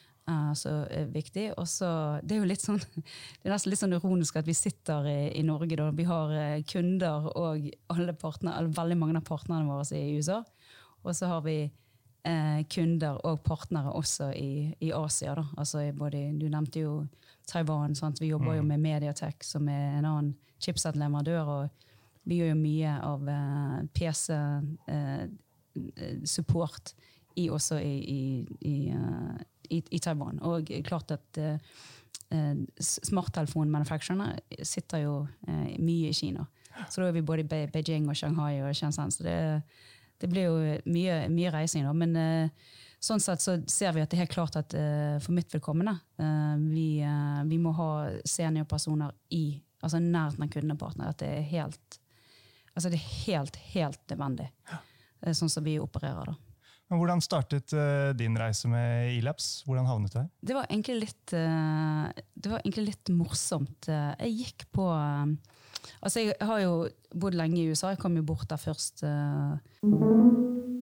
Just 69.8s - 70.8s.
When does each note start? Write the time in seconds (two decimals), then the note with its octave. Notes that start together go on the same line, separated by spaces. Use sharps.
69.83 G#3
69.92 D#3
70.02 A3
70.11 A#3
70.20 B3